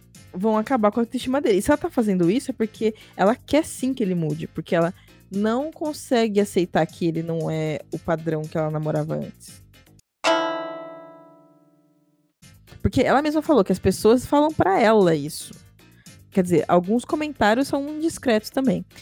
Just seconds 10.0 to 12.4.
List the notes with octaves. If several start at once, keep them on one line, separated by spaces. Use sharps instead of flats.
D3 D#3 F3 E4